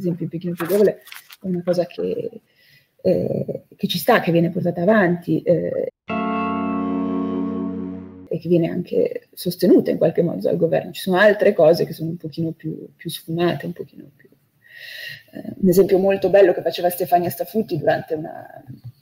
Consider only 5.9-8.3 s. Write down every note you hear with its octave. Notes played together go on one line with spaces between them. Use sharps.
F#2 A3 E5 F5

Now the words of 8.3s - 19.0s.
e che viene anche sostenuta in qualche modo dal governo. Ci sono altre cose che sono un pochino più, più sfumate, un pochino più... Eh, un esempio molto bello che faceva Stefania Stafutti durante una,